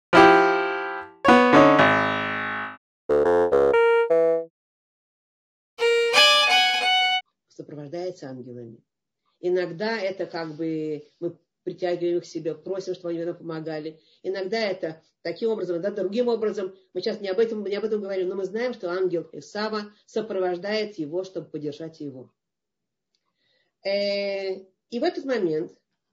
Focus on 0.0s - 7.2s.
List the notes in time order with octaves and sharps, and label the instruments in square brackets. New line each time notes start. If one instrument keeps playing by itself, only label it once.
[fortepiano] F3 E4 G4
B3 C#5
D3 C#4 D#4
G#1
[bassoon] D2
F2
C#2
A#4
E3
[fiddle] A#4
D5 G#5
F#5 G#5
F#5